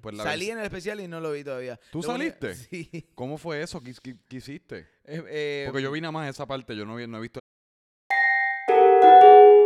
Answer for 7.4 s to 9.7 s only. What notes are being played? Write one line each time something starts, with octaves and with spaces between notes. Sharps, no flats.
G5 A#6 C7
G4 A4 A#4 F#5
E4 B4 F#5
G#4